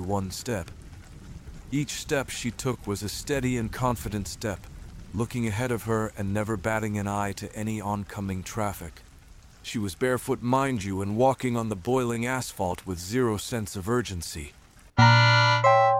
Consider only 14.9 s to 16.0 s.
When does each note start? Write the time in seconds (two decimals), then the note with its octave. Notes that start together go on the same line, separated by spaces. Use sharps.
14.99 A#2 D4 A#5 B5 F6
15.64 C#5 E5 G5 C6